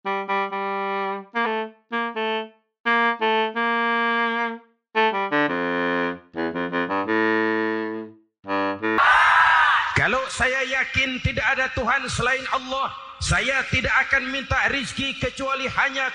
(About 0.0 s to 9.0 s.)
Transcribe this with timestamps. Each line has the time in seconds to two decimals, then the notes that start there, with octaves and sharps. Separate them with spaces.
0.05 G3
0.28 G3
0.52 G3
1.35 A#3
1.45 A3
1.92 A#3
2.15 A3
2.85 A#3
3.21 A3
3.56 A#3
4.96 A3
5.13 G3
5.31 D3
5.49 F2
6.36 E2
6.54 F2
6.71 F2
6.89 G2
7.06 A2
8.46 G2
8.82 A2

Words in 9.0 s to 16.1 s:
Kalau saya yakin tidak ada Tuhan selain Allah, saya tidak akan minta rizki kecuali hanya